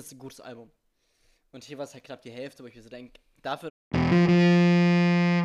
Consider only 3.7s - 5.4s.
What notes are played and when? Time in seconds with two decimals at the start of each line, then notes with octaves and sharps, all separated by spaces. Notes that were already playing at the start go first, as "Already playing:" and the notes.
3.93 E1
4.11 F3
4.28 F3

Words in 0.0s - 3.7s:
ist ein gutes Album. Und hier war es halt knapp die Hälfte, wo ich mir so denke, dafür,